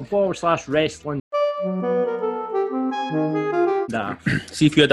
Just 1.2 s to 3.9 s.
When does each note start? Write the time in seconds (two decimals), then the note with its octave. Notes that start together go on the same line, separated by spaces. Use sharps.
1.33 D5
1.62 F#3
1.82 B3
2.06 A#4
2.21 A4
2.53 G4
2.70 C4
2.91 G#5
3.11 D#3
3.34 G#4
3.52 F4
3.66 G4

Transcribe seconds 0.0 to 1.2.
forward slash wrestling